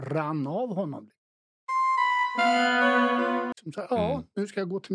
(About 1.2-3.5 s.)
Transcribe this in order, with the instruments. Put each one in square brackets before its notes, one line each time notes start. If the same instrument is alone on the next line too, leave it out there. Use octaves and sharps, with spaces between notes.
[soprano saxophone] C6
B5
[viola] B3 [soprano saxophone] F5
[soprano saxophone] C#5
F4